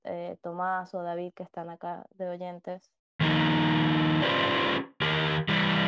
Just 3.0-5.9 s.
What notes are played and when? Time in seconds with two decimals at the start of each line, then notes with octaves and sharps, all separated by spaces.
3.21 D#3 F3 A#3 D#4
4.22 C#4 F4 G4 B4 C5 D5
5.02 D#3 G4 A#4
5.49 E3 G3